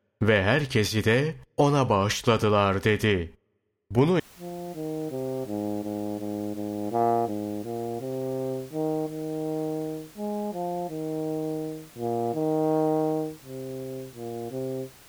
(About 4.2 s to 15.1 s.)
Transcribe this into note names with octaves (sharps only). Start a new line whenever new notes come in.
F3
D#3
C3
G#2
G#2
G#2
G#2
A#2
G#2
A#2
C3
D#3
D#3
G#3
F3
D#3
A#2
D#3
C3
A#2
C3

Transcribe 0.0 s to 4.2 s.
ve herkesi de ona bağışladılar dedi. Bunu